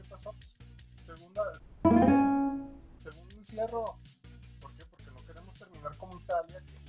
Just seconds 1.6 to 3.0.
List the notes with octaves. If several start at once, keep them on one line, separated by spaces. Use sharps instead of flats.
E4
A#3
F4
C4
C#4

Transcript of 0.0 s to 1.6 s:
pasó? Segunda,